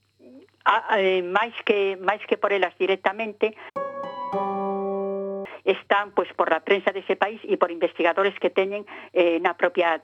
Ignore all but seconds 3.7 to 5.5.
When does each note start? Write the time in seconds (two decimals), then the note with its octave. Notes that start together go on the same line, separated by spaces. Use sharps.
3.76 C#5
4.03 B5
4.32 G3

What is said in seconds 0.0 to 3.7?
a, eh, máis que máis que por elas directamente